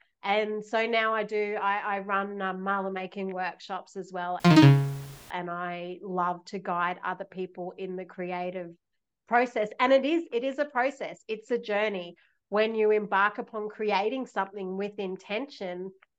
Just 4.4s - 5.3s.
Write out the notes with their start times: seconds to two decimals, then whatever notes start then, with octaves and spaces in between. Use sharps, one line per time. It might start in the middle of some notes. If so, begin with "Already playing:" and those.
4.44 F3
4.50 D#3
4.56 D#4
4.62 C#3